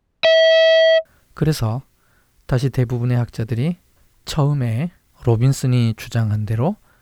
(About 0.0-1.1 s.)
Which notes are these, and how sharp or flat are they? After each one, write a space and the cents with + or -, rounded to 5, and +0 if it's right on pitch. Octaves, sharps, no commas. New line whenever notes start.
E5 -25